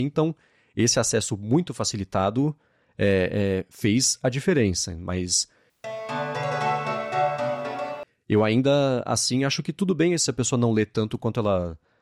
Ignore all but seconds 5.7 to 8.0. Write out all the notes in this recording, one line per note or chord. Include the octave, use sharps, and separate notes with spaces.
A3
D3 B3 D4
D3 B4
C#5
G#4 B4
A3 F#4 A4
A3 D4 F#4
D3 D4 F#4
C#3 B3 D4
F#3 A3 C#4
D4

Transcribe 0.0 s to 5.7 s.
Então, esse acesso muito facilitado é, é, fez a diferença. Mas